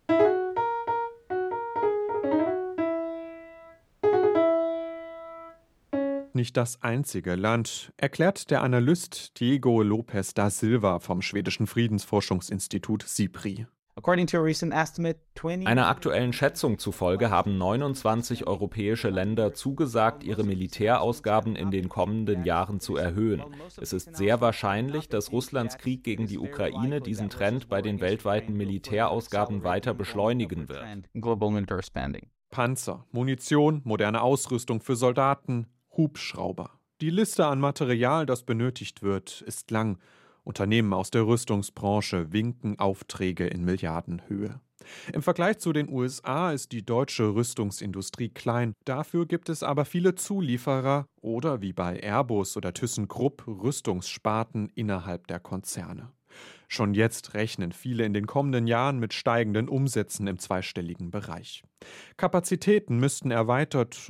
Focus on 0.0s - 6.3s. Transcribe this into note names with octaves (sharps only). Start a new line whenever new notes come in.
E4
G#4
F#4
A#4
A#4
F#4
A#4
A#4
G#4
A#4
G#4
C#4
D#4
E4
F#4
E4
G#4
F#4
G#4
E4
C#4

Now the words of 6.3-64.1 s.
nicht das einzige Land, erklärt der Analyst Diego Lopez da Silva vom schwedischen Friedensforschungsinstitut SIPRI. Einer aktuellen Schätzung zufolge haben 29 europäische Länder zugesagt, ihre Militärausgaben in den kommenden Jahren zu erhöhen. Es ist sehr wahrscheinlich, dass Russlands Krieg gegen die Ukraine diesen Trend bei den weltweiten Militärausgaben weiter beschleunigen wird. Panzer, Munition, moderne Ausrüstung für Soldaten, Hubschrauber. Die Liste an Material, das benötigt wird, ist lang Unternehmen aus der Rüstungsbranche winken Aufträge in Milliardenhöhe. Im Vergleich zu den USA ist die deutsche Rüstungsindustrie klein. Dafür gibt es aber viele Zulieferer oder wie bei Airbus oder ThyssenKrupp Rüstungssparten innerhalb der Konzerne. Schon jetzt rechnen viele in den kommenden Jahren mit steigenden Umsätzen im zweistelligen Bereich. Kapazitäten müssten erweitert